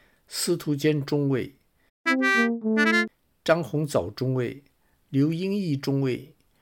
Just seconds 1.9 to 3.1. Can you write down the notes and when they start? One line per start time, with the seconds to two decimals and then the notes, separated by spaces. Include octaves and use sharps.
2.06 C4 E4
2.22 G4
2.35 A#3
2.63 A3
2.77 D4
2.85 E4
2.92 F4